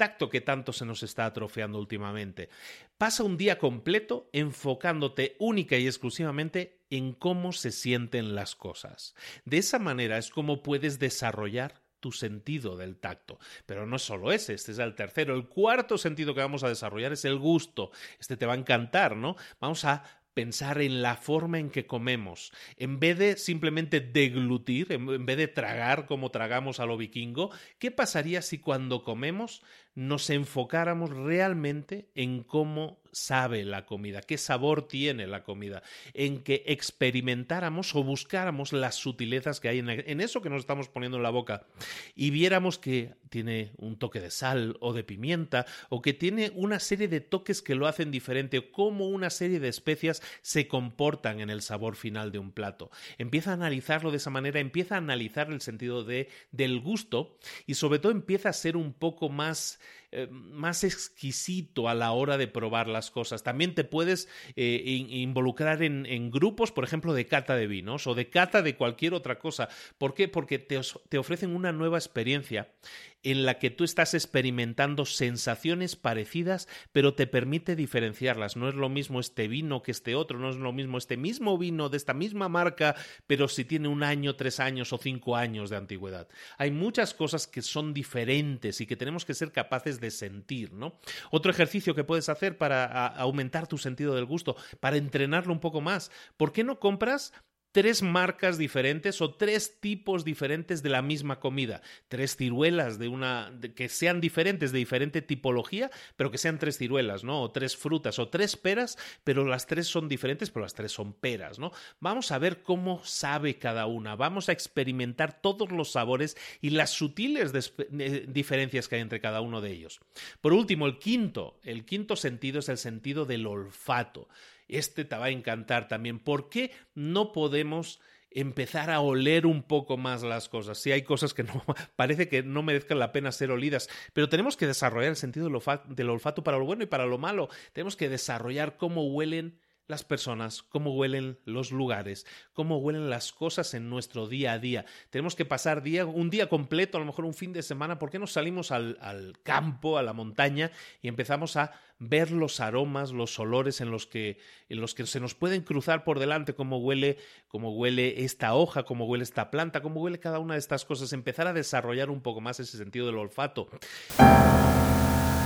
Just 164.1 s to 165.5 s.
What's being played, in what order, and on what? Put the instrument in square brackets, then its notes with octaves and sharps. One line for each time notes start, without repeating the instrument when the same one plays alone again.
[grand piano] E1 D2 C3 G5